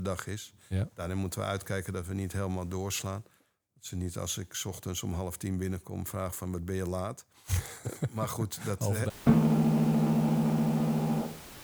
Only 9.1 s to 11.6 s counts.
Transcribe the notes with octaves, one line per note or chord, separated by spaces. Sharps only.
D#3 E3 A3 A#3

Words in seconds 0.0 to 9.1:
dag is. Ja. Daarin moeten we uitkijken dat we niet helemaal doorslaan. Dat ze niet als ik 's ochtends om half tien binnenkom vraag van wat ben je laat. maar goed, dat halve